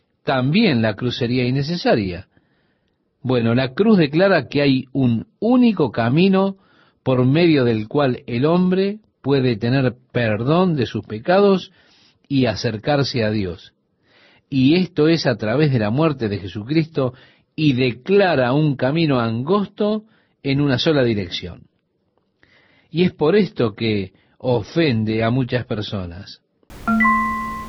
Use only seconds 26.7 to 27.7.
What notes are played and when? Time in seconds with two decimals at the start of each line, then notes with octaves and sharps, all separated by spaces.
26.88 A3
27.00 C6 C#6 B6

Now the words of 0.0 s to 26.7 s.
también la cruz sería innecesaria. Bueno, la cruz declara que hay un único camino por medio del cual el hombre puede tener perdón de sus pecados y acercarse a Dios. Y esto es a través de la muerte de Jesucristo y declara un camino angosto en una sola dirección. Y es por esto que ofende a muchas personas.